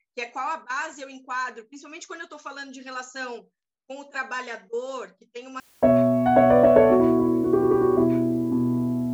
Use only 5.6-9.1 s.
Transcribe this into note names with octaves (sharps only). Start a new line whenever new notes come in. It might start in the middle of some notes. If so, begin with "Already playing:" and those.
B2 C#5 E5
F#5
B2 C#5 E5
B4 D5
C#5 E5
A4 C#5
B2 F#4
E4
E4
B2 F#4
G4
F#4
G4
F#4
B2 E4
B2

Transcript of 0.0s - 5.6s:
que é qual a base eu enquadro, principalmente quando eu estou falando de relação com o trabalhador, que tem uma